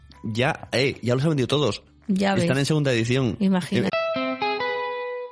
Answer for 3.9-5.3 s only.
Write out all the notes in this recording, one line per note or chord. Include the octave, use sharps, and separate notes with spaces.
E5
C4
G#4
B4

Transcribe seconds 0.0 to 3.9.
Ya, eh, ya los ha vendido todos. Ya ves. Están en segunda edición. Imagínate.